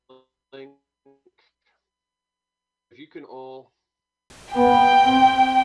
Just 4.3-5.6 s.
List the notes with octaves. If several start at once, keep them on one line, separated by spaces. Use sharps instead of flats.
B3 G5
C4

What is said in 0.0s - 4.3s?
link. If you can all